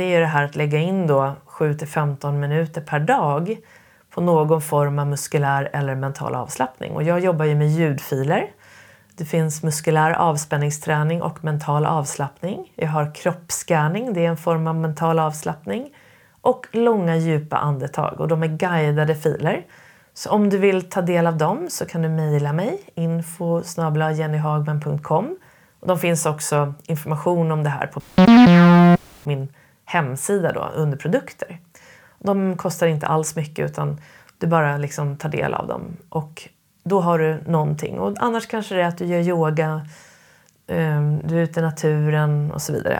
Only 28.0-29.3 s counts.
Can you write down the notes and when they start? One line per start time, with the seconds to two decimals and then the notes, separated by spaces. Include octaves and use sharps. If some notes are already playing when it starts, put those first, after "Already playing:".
28.18 F#3
28.28 A#3
28.37 B3
28.46 F3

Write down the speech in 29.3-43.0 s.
min hemsida då, under produkter. De kostar inte alls mycket utan du bara liksom tar del av dem och då har du någonting. Och annars kanske det är att du gör yoga, ehm, du är ute i naturen och så vidare.